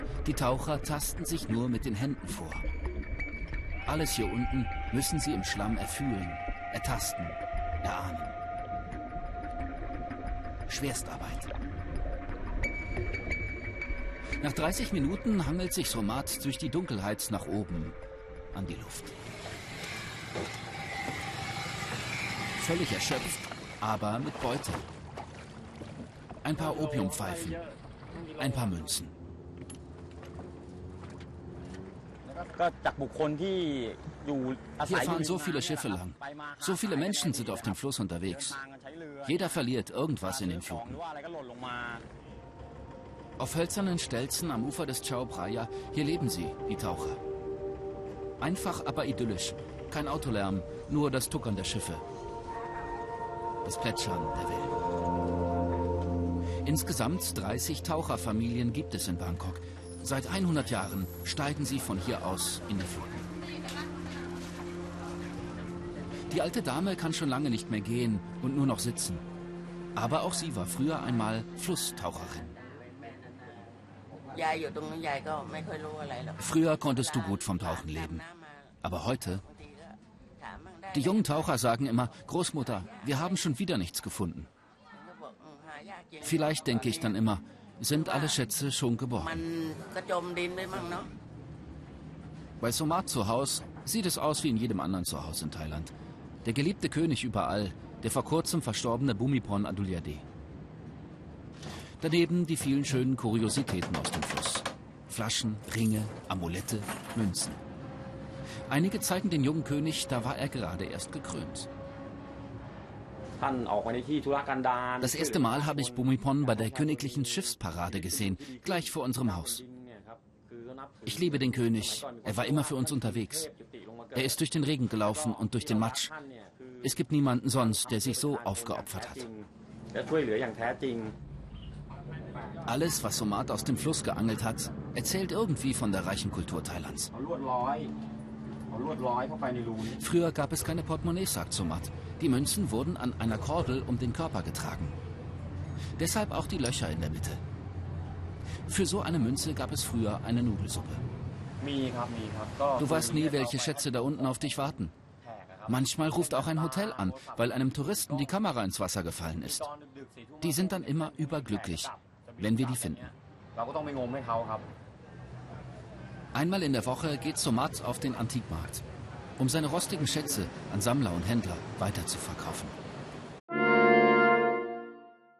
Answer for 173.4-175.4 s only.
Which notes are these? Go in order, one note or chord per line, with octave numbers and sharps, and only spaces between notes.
D2 A#3 F4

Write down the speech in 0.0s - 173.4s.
Die Taucher tasten sich nur mit den Händen vor. Alles hier unten müssen sie im Schlamm erfühlen, ertasten, erahnen. Schwerstarbeit. Nach 30 Minuten hangelt sich Somat durch die Dunkelheit nach oben an die Luft. Völlig erschöpft, aber mit Beute. Ein paar Opiumpfeifen, ein paar Münzen. Hier fahren so viele Schiffe lang. So viele Menschen sind auf dem Fluss unterwegs. Jeder verliert irgendwas in den Fluten. Auf hölzernen Stelzen am Ufer des Chao Phraya, hier leben sie, die Taucher. Einfach, aber idyllisch. Kein Autolärm, nur das Tuckern der Schiffe. Das Plätschern der Wellen. Insgesamt 30 Taucherfamilien gibt es in Bangkok. Seit 100 Jahren steigen sie von hier aus in die Fluten. Die alte Dame kann schon lange nicht mehr gehen und nur noch sitzen. Aber auch sie war früher einmal Flusstaucherin. Früher konntest du gut vom Tauchen leben. Aber heute? Die jungen Taucher sagen immer, Großmutter, wir haben schon wieder nichts gefunden. Vielleicht denke ich dann immer, sind alle Schätze schon geborgen. Bei Somat zu Hause sieht es aus wie in jedem anderen Zuhause in Thailand. Der geliebte König überall, der vor kurzem verstorbene Bumipon Adulyadeh. Daneben die vielen schönen Kuriositäten aus dem Fluss. Flaschen, Ringe, Amulette, Münzen. Einige zeigen den jungen König, da war er gerade erst gekrönt. Das erste Mal habe ich Bumipon bei der königlichen Schiffsparade gesehen, gleich vor unserem Haus. Ich liebe den König. Er war immer für uns unterwegs. Er ist durch den Regen gelaufen und durch den Matsch. Es gibt niemanden sonst, der sich so aufgeopfert hat. Alles, was Somat aus dem Fluss geangelt hat, erzählt irgendwie von der reichen Kultur Thailands. Früher gab es keine Portemonnaies, sagt Somat. Die Münzen wurden an einer Kordel um den Körper getragen. Deshalb auch die Löcher in der Mitte. Für so eine Münze gab es früher eine Nudelsuppe. Du weißt nie, welche Schätze da unten auf dich warten. Manchmal ruft auch ein Hotel an, weil einem Touristen die Kamera ins Wasser gefallen ist. Die sind dann immer überglücklich, wenn wir die finden. Einmal in der Woche geht Somat auf den Antikmarkt, um seine rostigen Schätze an Sammler und Händler weiterzuverkaufen.